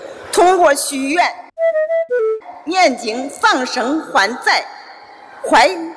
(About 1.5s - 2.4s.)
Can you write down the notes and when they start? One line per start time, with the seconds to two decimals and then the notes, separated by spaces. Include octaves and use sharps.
1.59 E5
1.73 D#5
1.88 E5
2.10 B4
2.19 A4